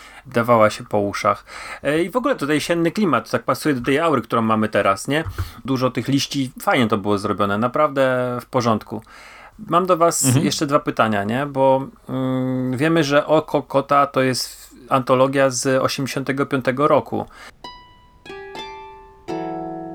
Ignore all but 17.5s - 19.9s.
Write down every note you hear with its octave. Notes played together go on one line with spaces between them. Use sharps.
B5
G4 G#5
A5 C6 D6
E3 F#3 A4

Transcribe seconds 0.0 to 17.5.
dawała się po uszach. Y, I w ogóle tutaj sienny klimat, tak pasuje do tej aury, którą mamy teraz, nie? Dużo tych liści, fajnie to było zrobione, naprawdę w porządku. Mam do was mhm. jeszcze dwa pytania, nie? Bo mm, wiemy, że Oko Kota to jest antologia z 85 roku,